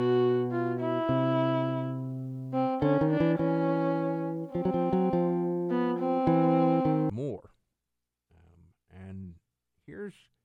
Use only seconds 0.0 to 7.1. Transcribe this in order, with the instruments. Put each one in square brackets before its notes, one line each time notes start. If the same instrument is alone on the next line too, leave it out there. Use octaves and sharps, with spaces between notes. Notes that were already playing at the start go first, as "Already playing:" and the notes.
Already playing: [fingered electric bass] B2 [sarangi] F#4
[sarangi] F4
E4
[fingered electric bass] C3
[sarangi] C4
[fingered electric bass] D3 [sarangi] C#4
[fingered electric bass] D#3
[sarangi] D4
[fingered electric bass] E3
[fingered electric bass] E3 [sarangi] C#4
[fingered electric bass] F3 [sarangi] C4
[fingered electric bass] F#3
F3
F#3
F3
[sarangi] B3
C4
[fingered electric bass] E3
D#3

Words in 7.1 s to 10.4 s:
more. Um, and here's